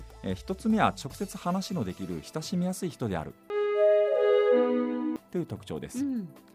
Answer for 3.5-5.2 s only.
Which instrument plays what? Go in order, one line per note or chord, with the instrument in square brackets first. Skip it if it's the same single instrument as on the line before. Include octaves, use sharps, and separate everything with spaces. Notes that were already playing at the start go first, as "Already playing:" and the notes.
Already playing: [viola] G#4
[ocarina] D#5
C#5
[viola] G#4 [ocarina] B4
[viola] B3 [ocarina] D#4